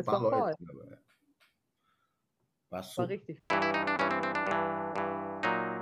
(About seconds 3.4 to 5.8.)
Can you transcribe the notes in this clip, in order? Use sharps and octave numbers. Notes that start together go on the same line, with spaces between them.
G2 E3 E4
E4
D#4
D4
G2 E3 C#4
C4
C4
D4
G2 E3
G2 E3
A#2 F#3 D#4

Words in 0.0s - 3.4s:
paar war Leute. Voll. War, war richtig